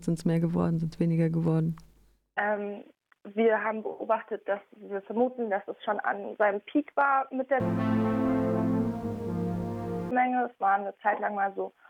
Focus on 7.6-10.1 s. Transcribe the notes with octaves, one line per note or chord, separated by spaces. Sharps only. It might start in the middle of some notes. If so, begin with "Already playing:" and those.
Already playing: A2 F3 A3 C4
A3
C4
F3
A2
A#3
G#2
F3
G#2
A#3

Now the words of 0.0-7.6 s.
Sind es mehr geworden? Sind es weniger geworden? Ähm, wir haben beobachtet, dass wir vermuten, dass es schon an seinem Peak war mit der